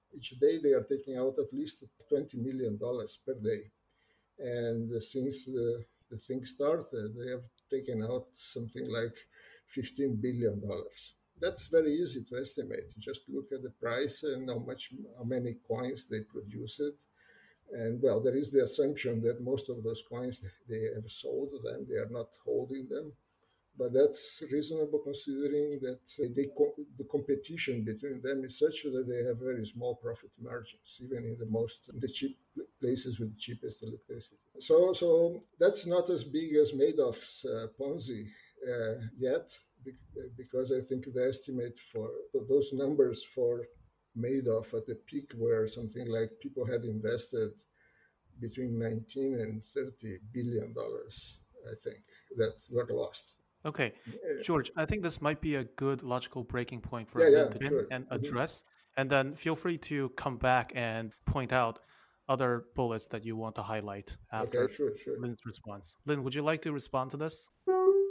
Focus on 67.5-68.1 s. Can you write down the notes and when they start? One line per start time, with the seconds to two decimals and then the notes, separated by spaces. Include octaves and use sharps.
67.67 F#4
67.86 G4